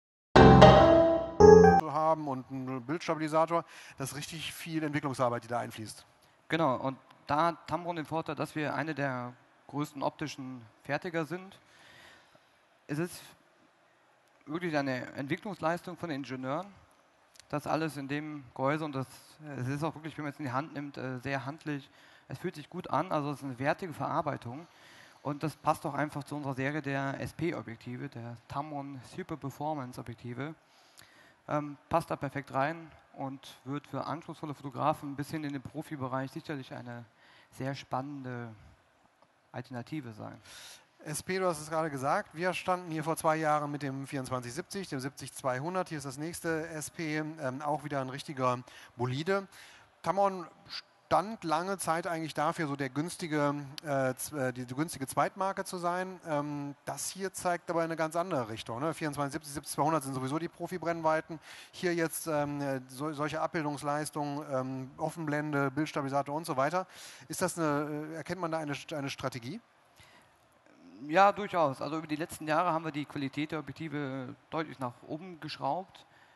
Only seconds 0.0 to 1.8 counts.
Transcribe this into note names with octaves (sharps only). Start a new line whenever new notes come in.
C2 F2 F#3 A3 C4
D#3 D#5
E4 E5
F2 G#4 A4 G#5
G5